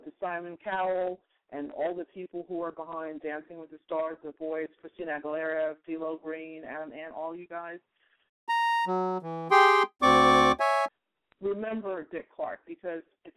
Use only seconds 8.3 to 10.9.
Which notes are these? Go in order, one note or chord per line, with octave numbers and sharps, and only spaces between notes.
A#5
F#3
E3
G4 G#4 G5 C6
D2 C4 D5 C#6 D6
C#5 E5 G#5